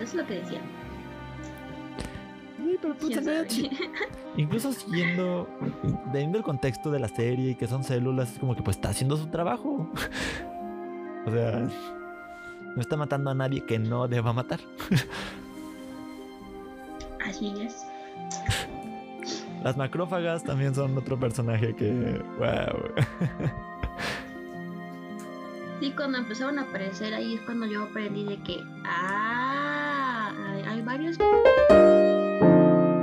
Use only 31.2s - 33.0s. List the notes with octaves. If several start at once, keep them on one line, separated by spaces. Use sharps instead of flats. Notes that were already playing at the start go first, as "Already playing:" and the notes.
G#4
A#4
C5
D5
G3 D4 F4 A#4 D#5
D3 F3 C4 D#4